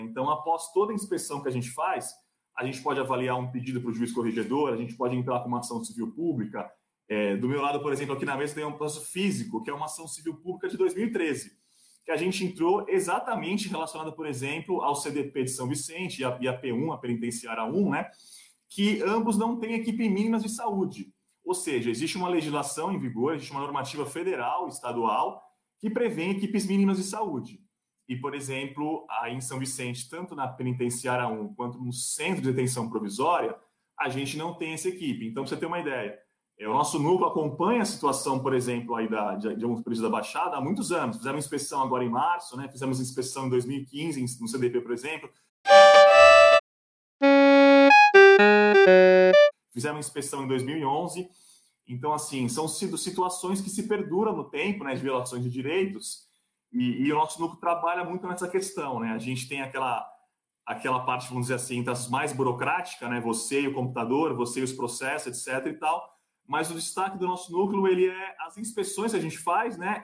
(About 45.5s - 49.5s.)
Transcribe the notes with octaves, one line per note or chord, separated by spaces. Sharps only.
D5 G5
D5 E5
C#4
G#5
G4
G#3
G4
F#3
D5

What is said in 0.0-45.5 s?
Então, após toda inspeção que a gente faz, a gente pode avaliar um pedido para o juiz corregedor, a gente pode entrar com uma ação civil pública. É, do meu lado, por exemplo, aqui na mesa tem um processo físico, que é uma ação civil pública de 2013, que a gente entrou exatamente relacionada, por exemplo, ao CDP de São Vicente e a, e a P1, a Penitenciária 1, né, que ambos não têm equipe mínimas de saúde. Ou seja, existe uma legislação em vigor, existe uma normativa federal, estadual, que prevê equipes mínimas de saúde. E, por exemplo, aí em São Vicente, tanto na penitenciária 1 quanto no centro de detenção provisória, a gente não tem essa equipe. Então, para você ter uma ideia, é, o nosso núcleo acompanha a situação, por exemplo, aí da, de, de alguns presos da Baixada há muitos anos. Fizemos inspeção agora em março, né? fizemos inspeção em 2015 no CDP, por exemplo,